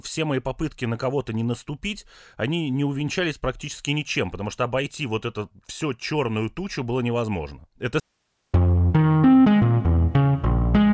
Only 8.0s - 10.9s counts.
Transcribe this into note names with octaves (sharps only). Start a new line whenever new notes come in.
F2
D#3
C4
G#3
A#2
E2
C#3
A#1
G#3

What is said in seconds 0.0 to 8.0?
все мои попытки на кого-то не наступить, они не увенчались практически ничем, потому что обойти вот эту всю черную тучу было невозможно. Это